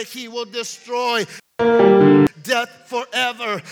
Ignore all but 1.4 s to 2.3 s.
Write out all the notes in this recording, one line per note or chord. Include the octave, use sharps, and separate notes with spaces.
A#3
G3
D3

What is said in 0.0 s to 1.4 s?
He will destroy